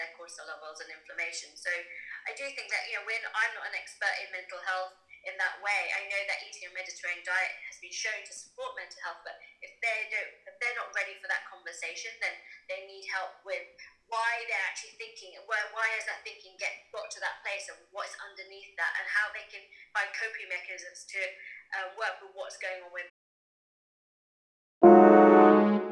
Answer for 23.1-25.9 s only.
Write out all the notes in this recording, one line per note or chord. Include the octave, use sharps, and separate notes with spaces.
F#3 G#3 D#4 F4 F#4 A4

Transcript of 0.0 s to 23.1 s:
their cortisol levels and inflammation. So I do think that you know when I'm not an expert in mental health in that way. I know that eating a Mediterranean diet has been shown to support mental health, but if they don't, if they're not ready for that conversation, then they need help with why they're actually thinking, why, why has that thinking get got to that place, and what's underneath that, and how they can find coping mechanisms to uh, work with what's going on with